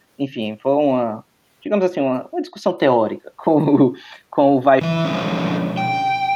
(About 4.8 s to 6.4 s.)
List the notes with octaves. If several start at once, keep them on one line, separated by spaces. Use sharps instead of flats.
E3 E5
B2 D3 F3 G#3 C#4
G5